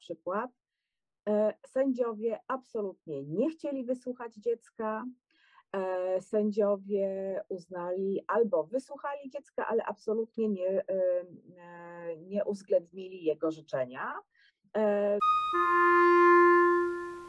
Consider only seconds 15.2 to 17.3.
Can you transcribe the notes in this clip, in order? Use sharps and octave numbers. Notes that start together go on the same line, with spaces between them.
D#6
F4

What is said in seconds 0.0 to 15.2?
przykład sędziowie absolutnie nie chcieli wysłuchać dziecka, E, sędziowie uznali albo wysłuchali dziecka, ale absolutnie nie, e, e, nie uwzględnili jego życzenia